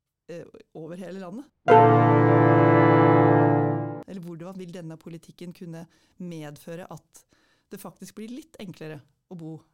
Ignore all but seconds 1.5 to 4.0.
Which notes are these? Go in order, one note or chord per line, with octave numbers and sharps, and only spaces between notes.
A#2 D3 E3 A#3 A4 B4 F5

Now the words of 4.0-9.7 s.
Eller hvordan vil denne politikken kunne medføre at det faktisk blir litt enklere å bo